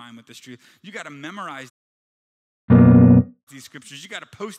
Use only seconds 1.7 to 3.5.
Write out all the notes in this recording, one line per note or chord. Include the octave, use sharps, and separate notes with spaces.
F#2 B2 A#3 B3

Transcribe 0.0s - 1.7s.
mind with this truth. You got to memorize